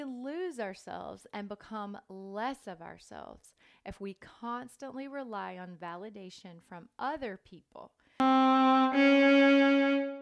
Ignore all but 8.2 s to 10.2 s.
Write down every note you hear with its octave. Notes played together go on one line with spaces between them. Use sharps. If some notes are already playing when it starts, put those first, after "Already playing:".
Already playing: C4
C#4